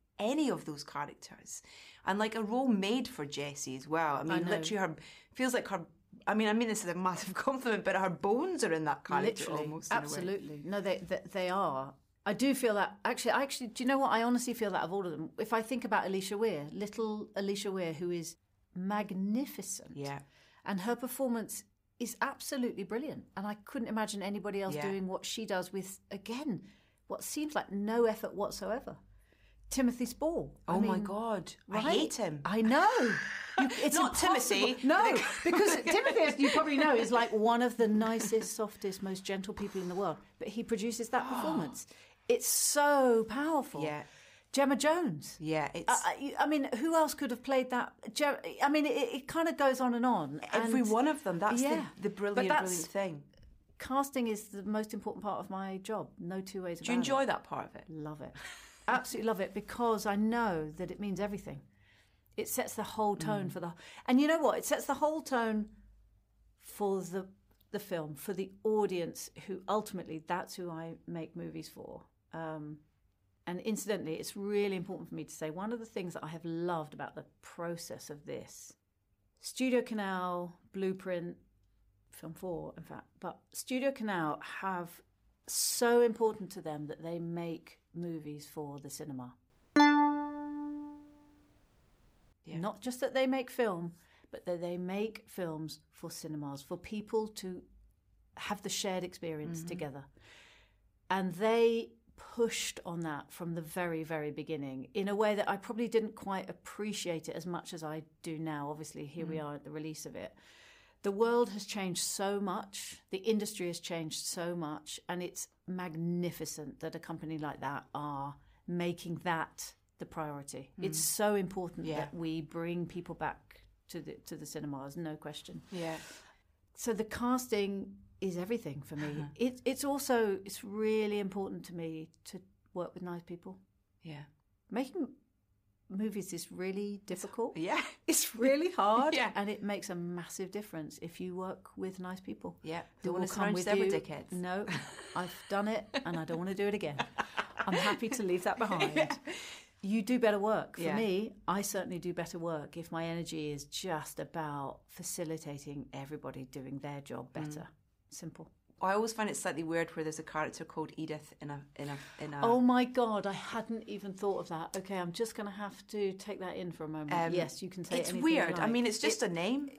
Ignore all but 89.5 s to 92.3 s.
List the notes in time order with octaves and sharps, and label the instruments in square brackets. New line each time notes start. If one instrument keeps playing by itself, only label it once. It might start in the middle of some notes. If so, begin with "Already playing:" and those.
[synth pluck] D4 A5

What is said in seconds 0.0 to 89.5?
any of those characters and like a role made for jessie as well i mean know. literally her feels like her I mean, I mean this is a massive compliment, but her bones are in that character Literally, almost. in a way. absolutely. No, they, they they are. I do feel that actually. I actually, do you know what? I honestly feel that of all of them. If I think about Alicia Weir, little Alicia Weir, who is magnificent, Yeah. and her performance is absolutely brilliant. And I couldn't imagine anybody else Yeah. doing what she does with again what seems like no effort whatsoever. Timothy Spall. I Oh my mean, god, I hate him. I know. You, it's Not impossible. Timothy. No, because Timothy, as you probably know, is like one of the nicest, softest, most gentle people in the world. But he produces that performance. It's so powerful. Yeah. Gemma Jones. Yeah, it's I, I I mean, who else could have played that? Gem- I mean, it, it kind of goes on and on. every and one of them. That's yeah. the, the brilliant, brilliant thing. Casting is the most important part of my job. No two ways about Do you it. enjoy that part of it? Love it. Absolutely love it because I know that it means everything. It sets the whole tone Mm. for the and you know what? It sets the whole tone for the the film, for the audience who ultimately that's who I make movies for. Um, and incidentally, it's really important for me to say one of the things that I have loved about the process of this Studio Canal, Blueprint, Film 4, in fact, but Studio Canal have so important to them that they make movies for the cinema.